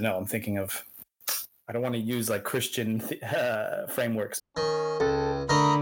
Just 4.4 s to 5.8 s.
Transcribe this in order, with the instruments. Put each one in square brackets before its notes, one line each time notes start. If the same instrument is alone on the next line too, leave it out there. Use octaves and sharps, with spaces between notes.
[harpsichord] D#3 [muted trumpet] C#4
[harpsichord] C#2 [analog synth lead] A4 [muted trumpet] G5
[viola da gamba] D3 [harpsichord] A3 A#4 D#5 [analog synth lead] A#5 [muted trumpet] B5